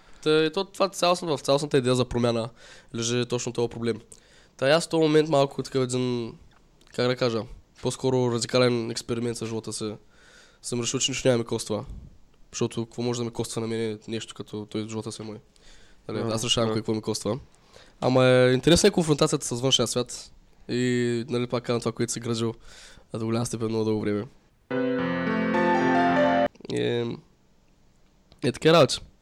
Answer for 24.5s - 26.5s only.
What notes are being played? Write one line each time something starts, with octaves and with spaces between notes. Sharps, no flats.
C3 B4
F2
A3
F3 A5
G5
C3
F5
F2
D5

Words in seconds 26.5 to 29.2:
И, е, е така работи.